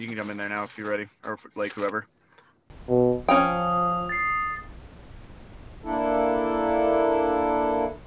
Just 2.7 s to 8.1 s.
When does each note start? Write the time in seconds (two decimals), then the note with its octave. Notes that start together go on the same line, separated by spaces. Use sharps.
2.88 B2
3.28 F3 C#4 A#4 G5 D#6
4.09 A6 C7
5.84 A#3 D4 E4 A4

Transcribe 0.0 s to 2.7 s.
You can jump in there now if you're ready, or like whoever.